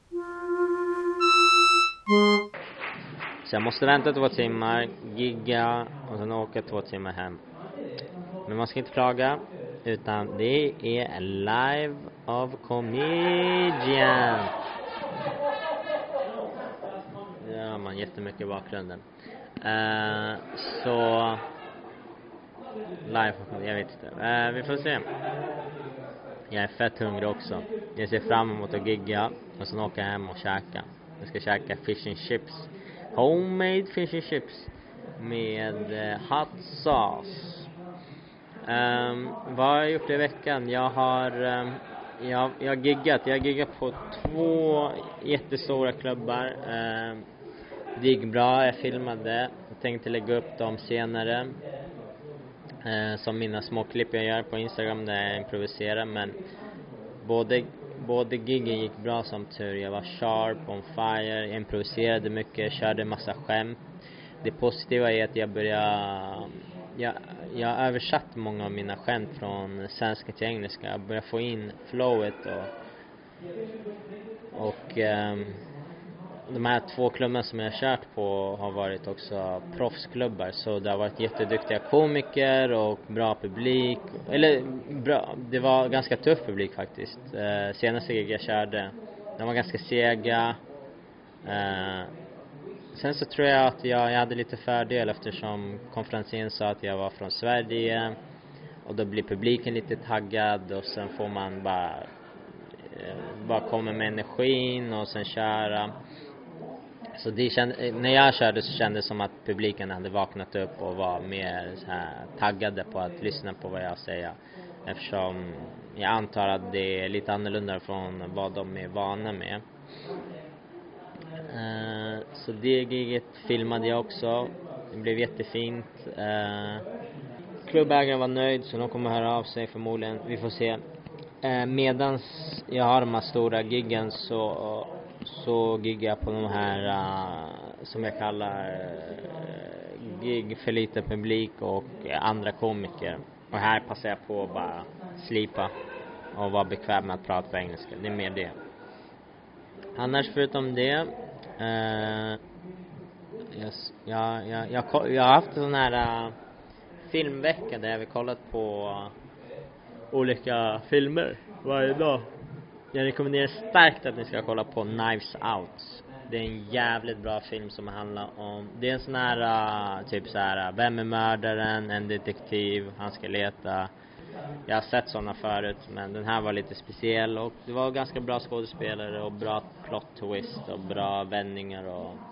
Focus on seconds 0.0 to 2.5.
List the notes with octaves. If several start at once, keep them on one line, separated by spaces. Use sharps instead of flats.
F4
E6
G#3 C6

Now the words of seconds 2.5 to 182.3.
Så jag måste vänta två timmar, gigga och sen åka två timmar hem. Men man ska inte klaga, utan det är live of comedian. Det hör man jättemycket i bakgrunden. Uh, så live, jag vet inte. Eh, vi får se. Jag är fett hungrig också. Jag ser fram emot att gigga och sen åka hem och käka. Jag ska käka fish and chips. Homemade fish and chips med eh, hot sauce. Um, vad har jag gjort i veckan? Jag har um, jag, jag har giggat. Jag har giggat på två jättestora klubbar. Um, det gick bra. Jag filmade. Jag tänkte lägga upp dem senare eh, som mina småklipp jag gör på Instagram där jag improviserar men både, både giggen gick bra som tur. Jag var sharp, on fire, jag improviserade mycket, körde massa skämt. Det positiva är att jag började, jag, jag har översatt många av mina skämt från svenska till engelska. Jag börjar få in flowet och och um, de här två klubbarna som jag har kört på har varit också proffsklubbar så det har varit jätteduktiga komiker och bra publik. Eller bra, det var ganska tuff publik faktiskt. Eh, senaste gig jag körde, de var ganska sega. Eh, sen så tror jag att jag, jag hade lite fördel eftersom konferensen sa att jag var från Sverige och då blir publiken lite taggad och sen får man bara eh, bara komma med energin och sen köra. Så det känd, när jag körde så kändes det som att publiken hade vaknat upp och var mer så här taggade på att lyssna på vad jag säger. Eftersom jag antar att det är lite annorlunda från vad de är vana med. Uh, så det giget filmade jag också. Det blev jättefint. Uh, klubbägaren var nöjd så de kommer höra av sig förmodligen. Vi får se. Uh, medans jag har de här stora giggen så så giggar jag på de här uh, som jag kallar uh, gig för lite publik och andra komiker. Och här passar jag på att bara slipa och vara bekväm med att prata på engelska. Det är mer det. Annars förutom det eh, uh, yes, jag, jag, jag, jag har haft sån här uh, filmvecka där vi kollat på olika filmer varje dag. Jag rekommenderar starkt att ni ska kolla på Knives Out. Det är en jävligt bra film som handlar om, det är en sån här, uh, typ så här, äh, vem är mördaren, en detektiv, han ska leta. Jag har sett såna förut men den här var lite speciell och det var ganska bra skådespelare och bra plot twist och bra vändningar och